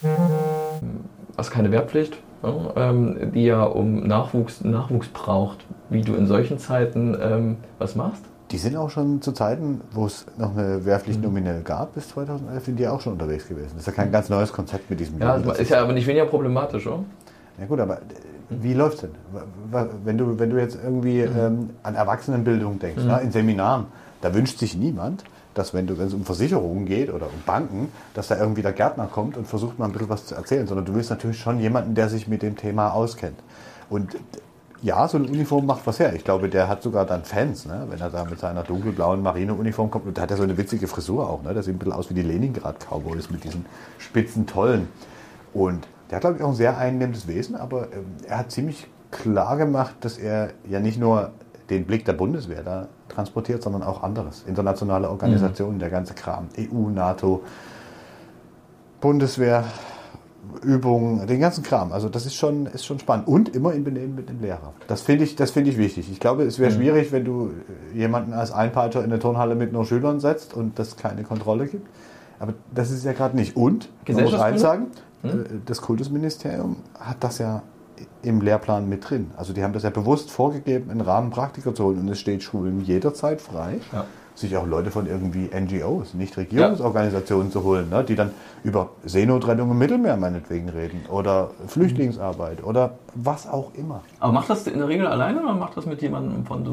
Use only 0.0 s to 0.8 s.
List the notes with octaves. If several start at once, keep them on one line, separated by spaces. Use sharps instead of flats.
D#3
F3
D#3